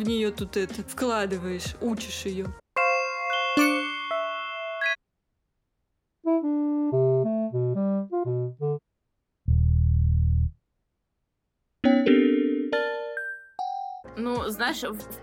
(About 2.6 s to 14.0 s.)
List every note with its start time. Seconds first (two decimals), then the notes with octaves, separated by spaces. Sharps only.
2.76 C5 F5 C#6 C7 E7
3.30 F#6 G7
3.57 D4 D6 C#7
4.11 E5
4.81 G#6 B6 D#7
6.26 E4
6.43 D4
6.92 C3
7.24 A3
7.53 B2
7.75 G3
8.12 F4
8.25 B2
8.61 D3
9.48 D#1
11.84 B3 C#4 D#4 C#5 G5
12.06 B3 C4 D4 G4 A4 A#4
12.72 A#4 D5 A5 F6 A6
13.17 G6
13.59 F#5 G5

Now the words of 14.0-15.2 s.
Ну, знаешь, в, в